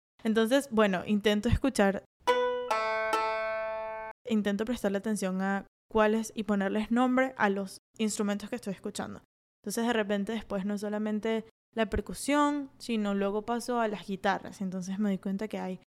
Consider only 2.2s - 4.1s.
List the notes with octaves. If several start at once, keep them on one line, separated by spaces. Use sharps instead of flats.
B3 B4
A3 A4
A3 A4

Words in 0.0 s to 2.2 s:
Entonces, bueno, intento escuchar,